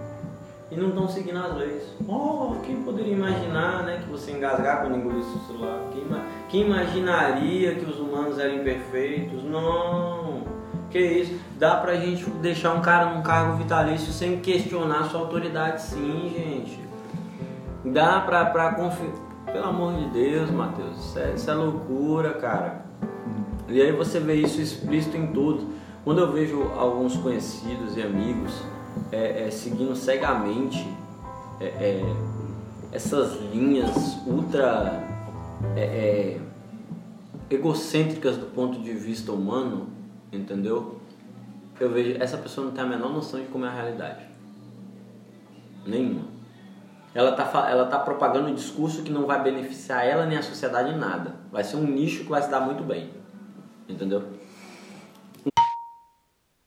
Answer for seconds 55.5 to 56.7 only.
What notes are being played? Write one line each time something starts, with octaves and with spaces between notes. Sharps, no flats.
A#5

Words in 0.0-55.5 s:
e não estão seguindo as leis. Oh, quem poderia imaginar né, que você engasgar quando engolisse o celular? Quem, quem imaginaria que os humanos eram imperfeitos? Não! Que isso? Dá pra gente deixar um cara num cargo vitalício sem questionar sua autoridade, sim, gente. Dá pra, pra confiar. Pelo amor de Deus, Matheus, isso é, isso é loucura, cara. E aí você vê isso explícito em tudo. Quando eu vejo alguns conhecidos e amigos é, é, seguindo cegamente é, é, essas linhas ultra é, é, egocêntricas do ponto de vista humano, entendeu? Eu vejo essa pessoa não tem a menor noção de como é a realidade. Nenhuma. Ela tá, ela tá propagando um discurso que não vai beneficiar ela nem a sociedade em nada. Vai ser um nicho que vai se dar muito bem. Entendeu? O,